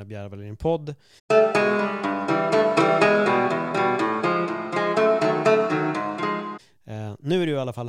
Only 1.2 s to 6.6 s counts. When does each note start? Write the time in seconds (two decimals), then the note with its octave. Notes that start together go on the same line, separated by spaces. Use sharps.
1.30 G3 A3
1.55 B2 G#3
1.79 G3
2.04 G2
2.28 E3 G3
2.52 G2 A3
2.77 E3 A3
2.80 G3
3.01 E2 G#3
3.26 B2 G3
3.50 E2
3.74 B2 G3
3.99 A2
4.23 F3 G#3
4.48 A2
4.72 F3 G#3
4.96 F#2 A3
5.21 D#3 A3
5.24 F#3
5.45 F#2 A3
5.70 D#3 F#3
5.95 G#2
6.18 F3 G#3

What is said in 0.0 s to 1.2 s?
Bjärvall i din podd.